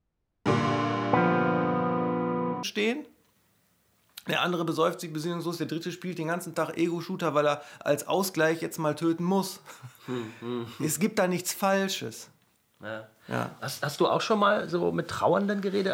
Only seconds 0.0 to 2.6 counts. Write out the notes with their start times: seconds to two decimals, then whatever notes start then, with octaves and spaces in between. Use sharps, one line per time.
0.46 G2 A#2 D3
1.13 F3 B3